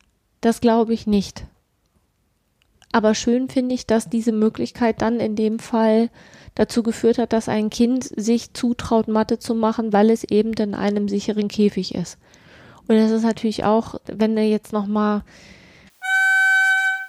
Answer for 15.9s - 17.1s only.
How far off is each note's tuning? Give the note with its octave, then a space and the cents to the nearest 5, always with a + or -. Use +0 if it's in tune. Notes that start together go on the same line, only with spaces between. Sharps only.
G5 -40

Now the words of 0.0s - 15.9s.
Das glaube ich nicht. Aber schön finde ich, dass diese Möglichkeit dann in dem Fall dazu geführt hat, dass ein Kind sich zutraut, Mathe zu machen, weil es eben in einem sicheren Käfig ist. Und das ist natürlich auch, wenn er jetzt noch mal